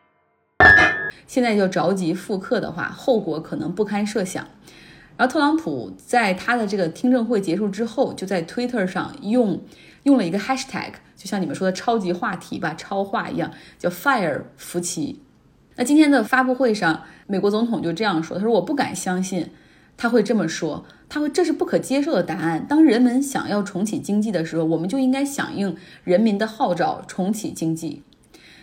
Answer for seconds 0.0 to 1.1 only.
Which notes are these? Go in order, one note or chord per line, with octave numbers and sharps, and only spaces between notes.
A6
G#6